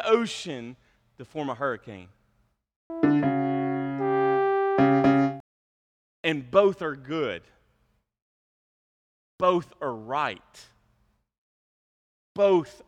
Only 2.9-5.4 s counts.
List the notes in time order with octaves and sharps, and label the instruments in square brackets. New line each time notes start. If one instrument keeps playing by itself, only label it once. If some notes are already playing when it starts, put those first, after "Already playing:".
Already playing: [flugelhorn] E4
[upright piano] D3
[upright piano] C#3 [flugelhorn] F#4
[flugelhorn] G4
[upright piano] C#3
C#3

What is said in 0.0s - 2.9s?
ocean to form a hurricane.